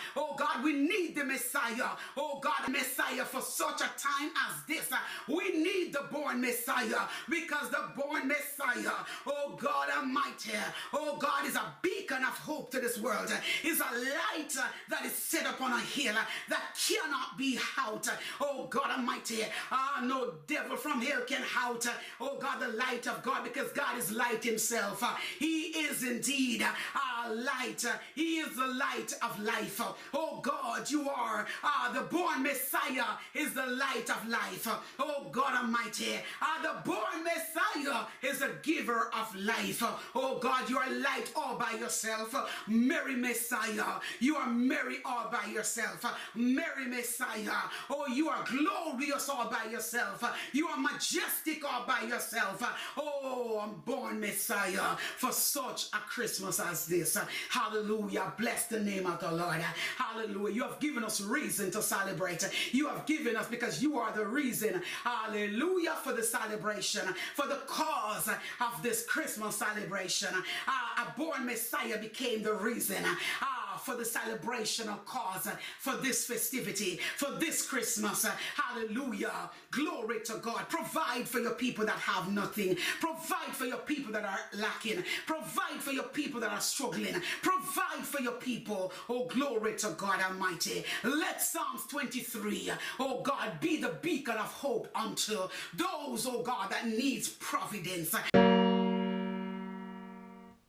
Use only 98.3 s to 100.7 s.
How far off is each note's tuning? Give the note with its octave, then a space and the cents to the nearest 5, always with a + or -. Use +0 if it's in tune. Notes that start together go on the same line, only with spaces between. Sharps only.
F#3 +40 A#3 +0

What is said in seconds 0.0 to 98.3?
Oh God, we need the Messiah. Oh God, Messiah, for such a time as this. We need the born Messiah because the born Messiah, oh God Almighty, oh God, is a beacon of hope to this world, is a light that is set upon a hill that cannot be out. Oh God Almighty, ah, no devil from hell can out. Oh God, the light of God, because God is light Himself. He is indeed a light. He is the light of life. Oh God, you are uh, the born Messiah, is the light of life. Oh God Almighty, uh, the born Messiah is a giver of life. Oh God, you are light all by yourself. Merry Messiah, you are merry all by yourself. Merry Messiah, oh, you are glorious all by yourself. You are majestic all by yourself. Oh, I'm born Messiah for such a Christmas as this. Hallelujah. Bless the name of the Lord. Hallelujah. You have given us reason to celebrate. You have given us because you are the reason. Hallelujah for the celebration, for the cause of this Christmas celebration. Uh, a born Messiah became the reason. Uh, for the celebration of cause for this festivity, for this Christmas. Hallelujah. Glory to God. Provide for your people that have nothing. Provide for your people that are lacking. Provide for your people that are struggling. Provide for your people. Oh, glory to God Almighty. Let Psalms 23, oh God, be the beacon of hope unto those, oh God, that needs providence,